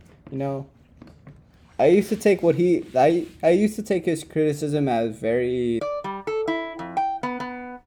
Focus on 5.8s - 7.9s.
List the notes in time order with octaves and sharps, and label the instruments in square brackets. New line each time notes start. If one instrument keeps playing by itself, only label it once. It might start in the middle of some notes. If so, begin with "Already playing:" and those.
[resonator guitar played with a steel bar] D5
G3
A4
E4
F2
G5
B3
B3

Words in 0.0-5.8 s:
You know, I used to take what he I I used to take his criticism as very